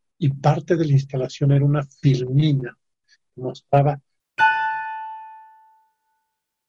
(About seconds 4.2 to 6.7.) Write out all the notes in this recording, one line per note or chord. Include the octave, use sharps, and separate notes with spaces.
A5 F#6 D#7